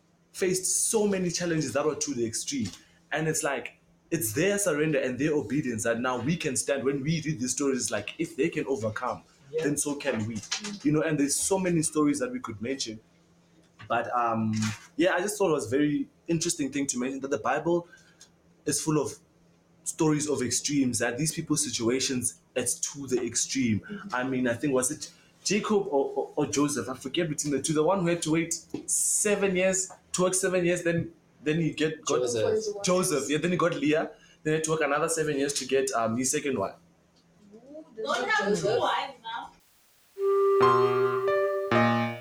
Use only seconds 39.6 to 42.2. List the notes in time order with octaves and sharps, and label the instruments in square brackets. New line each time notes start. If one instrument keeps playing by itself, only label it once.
[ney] G4
[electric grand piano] B2 C6
D5
A#2 D#5